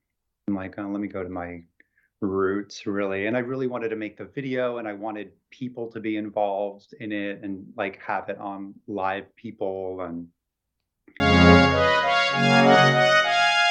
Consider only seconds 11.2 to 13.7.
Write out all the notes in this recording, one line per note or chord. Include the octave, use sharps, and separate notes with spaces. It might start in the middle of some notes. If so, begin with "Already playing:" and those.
Already playing: F2 C#3 G#3 C#4 C#5 F5
B4 D#5
C#5 F5
C#3 F#3 A#3 F5 G#5
D#5 F#5
D#5 F#5
F5 G#5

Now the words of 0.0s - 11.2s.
I'm like, oh, let me go to my roots really. And i really wanted to make the video and i wanted people to be involved in it and like have it on live people and